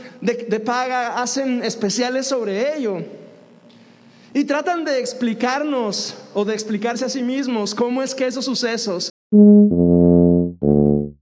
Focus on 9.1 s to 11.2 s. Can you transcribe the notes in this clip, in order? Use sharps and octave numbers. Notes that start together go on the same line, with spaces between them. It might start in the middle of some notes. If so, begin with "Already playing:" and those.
G#3
F2
D2